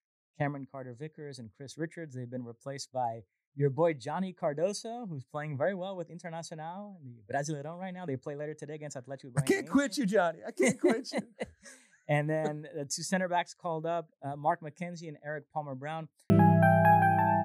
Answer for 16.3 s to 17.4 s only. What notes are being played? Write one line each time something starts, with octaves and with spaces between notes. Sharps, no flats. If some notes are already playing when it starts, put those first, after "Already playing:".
Already playing: G#2 E3 G3 E5
G#5
G5
G#5
G5
A5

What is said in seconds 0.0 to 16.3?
Cameron Carter Vickers, and Chris Richards. They've been replaced by your boy Johnny Cardoso, who's playing very well with Internacional and the Brasileirão right now. They play later today against Atletico. I can't quit you, Johnny. I can't quit you. and then the two center backs called up, uh, Mark McKenzie and Eric Palmer Brown.